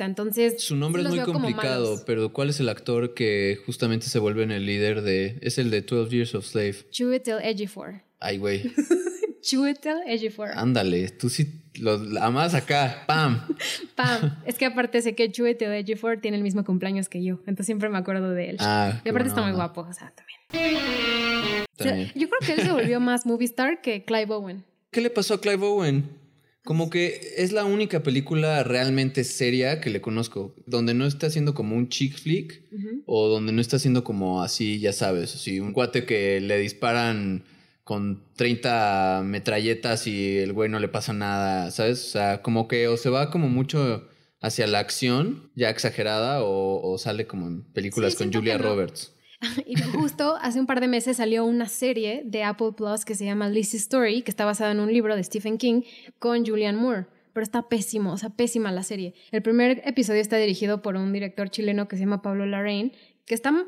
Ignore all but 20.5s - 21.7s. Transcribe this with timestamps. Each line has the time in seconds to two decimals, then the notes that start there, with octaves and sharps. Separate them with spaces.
20.54 E4
20.65 D#4
20.76 C#4
20.87 B3
20.98 A#3
21.43 G#3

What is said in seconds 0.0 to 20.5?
Entonces, Su nombre es muy complicado, pero ¿cuál es el actor que justamente se vuelve en el líder de... Es el de 12 Years of Slave. Chiwetel Ejiofor. Ay, güey. Chiwetel Ejiofor. Ándale, tú sí lo amas acá. ¡Pam! Pam. Es que aparte sé que Chiwetel Ejiofor tiene el mismo cumpleaños que yo, entonces siempre me acuerdo de él. Ah, y aparte está muy guapo, o sea, también.